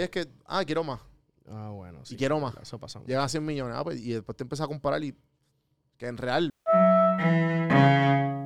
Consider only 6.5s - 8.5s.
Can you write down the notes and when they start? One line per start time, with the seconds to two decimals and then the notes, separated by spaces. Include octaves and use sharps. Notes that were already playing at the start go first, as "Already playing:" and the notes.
6.68 F#3 E5
7.18 E3
7.69 C#3